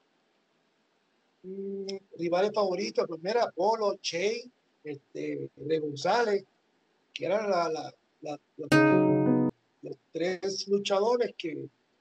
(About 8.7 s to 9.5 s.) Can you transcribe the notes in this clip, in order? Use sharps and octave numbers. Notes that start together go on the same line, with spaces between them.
C#3 D#4
F#3
C#3
B3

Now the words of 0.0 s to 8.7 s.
Mm, rivales favoritos, pues mira, Polo, Che, este, Rey González, que eran la, la, la,